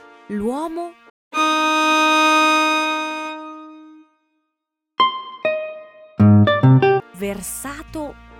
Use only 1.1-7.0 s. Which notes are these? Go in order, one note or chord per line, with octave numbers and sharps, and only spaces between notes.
D#4 D#6
C6
D#5
G#2
D5
C3
G4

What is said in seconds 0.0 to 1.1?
l'uomo